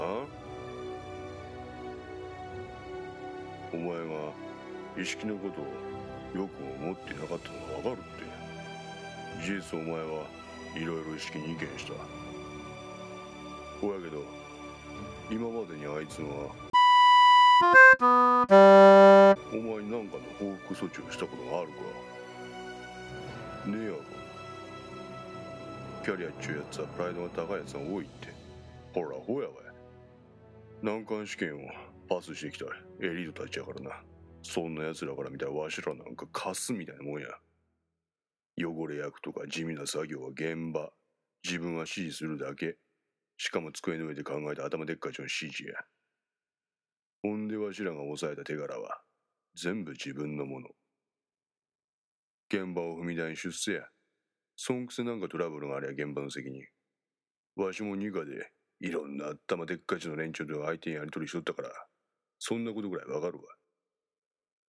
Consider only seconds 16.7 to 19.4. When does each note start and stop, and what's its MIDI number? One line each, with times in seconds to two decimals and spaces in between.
16.74 17.61 83
17.61 17.73 65
17.74 17.93 72
18.01 18.43 59
18.50 19.32 55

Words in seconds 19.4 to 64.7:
お前に何かの報復措置をしたことがあるか？ねえやろ。キャリアっちゅうやつはプライドが高いやつが多いって。ほらほやわい。難関試験をパスしてきた。エリートたちやからな。そんな奴らから見たらわしらなんかカスみたいなもんや。汚れ役とか地味な作業は現場。自分は指示するだけ。しかも机の上で考えた頭でっかちの指示やほんでわしらが抑えた手柄は全部自分のもの。現場を踏み台に出世やそんくせなんかトラブルがありゃ現場の責任。わしも二課でいろんな頭でっかちの連中と相手にやり取りしとったからそんなことぐらいわかるわ。